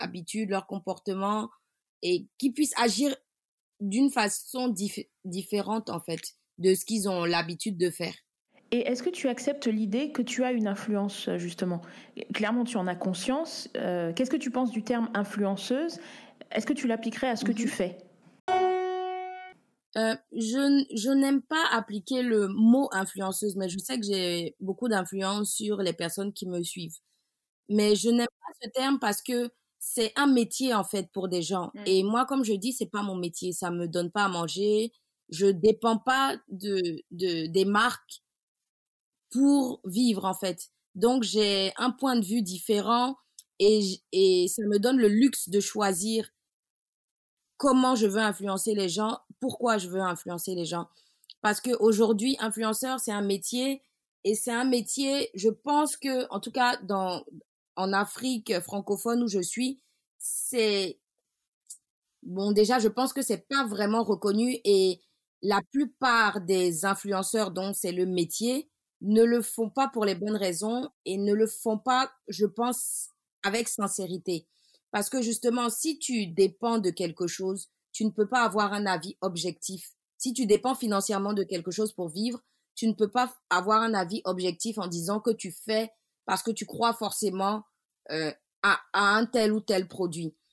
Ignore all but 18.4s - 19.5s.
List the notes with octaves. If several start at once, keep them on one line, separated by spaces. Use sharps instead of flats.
F#4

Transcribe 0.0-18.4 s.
habitude, leur comportement et qu'ils puissent agir d'une façon différente en fait de ce qu'ils ont l'habitude de faire. Et est-ce que tu acceptes l'idée que tu as une influence, justement? Clairement, tu en as conscience. Euh, qu'est-ce que tu penses du terme influenceuse? Est-ce que tu l'appliquerais à ce que tu mhm. fais?